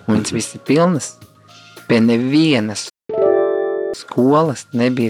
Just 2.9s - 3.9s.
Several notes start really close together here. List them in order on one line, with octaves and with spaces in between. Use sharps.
A4 E5 G4 D5 F4